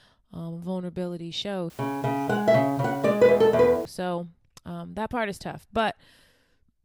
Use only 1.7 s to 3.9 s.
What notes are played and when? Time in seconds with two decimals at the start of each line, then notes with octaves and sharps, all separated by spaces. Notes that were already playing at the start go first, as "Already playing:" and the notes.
1.79 C#3
2.04 C#3
2.29 G#3 F#5
2.48 E5
2.54 C#3
2.79 C#3
2.84 F#5
3.04 G#3 D5
3.21 B4
3.29 E2
3.40 A4
3.53 E2
3.59 B4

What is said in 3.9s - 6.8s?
So um, that part is tough. But,